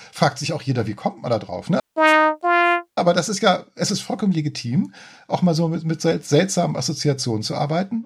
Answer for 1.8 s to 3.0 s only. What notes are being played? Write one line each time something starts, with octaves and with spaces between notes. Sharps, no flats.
D#4
F4